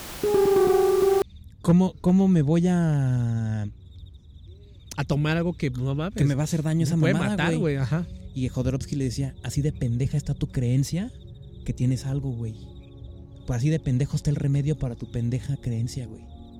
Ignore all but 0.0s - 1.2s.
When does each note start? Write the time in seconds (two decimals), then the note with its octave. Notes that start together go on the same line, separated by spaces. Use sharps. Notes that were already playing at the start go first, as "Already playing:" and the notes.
0.24 G#4
0.34 G4
0.45 G4
0.56 F#4
0.67 G4
1.02 G4